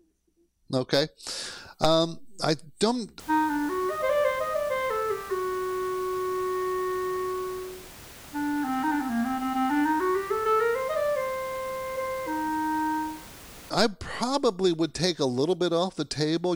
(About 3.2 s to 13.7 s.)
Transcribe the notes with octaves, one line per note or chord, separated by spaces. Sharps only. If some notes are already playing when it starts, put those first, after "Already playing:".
D#4
D4
F#4
D#5
C5
D5
C5
D#5
D5
C5
A4
G4
F#4
D4
C4
D#4
D4
C4
A#3
C4
C4
C4
D4
D#4
F#4
G4
A4
A4
A#4
C5
D#5
D5
C5
C5
D#4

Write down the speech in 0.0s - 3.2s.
Okay. Um, I don't.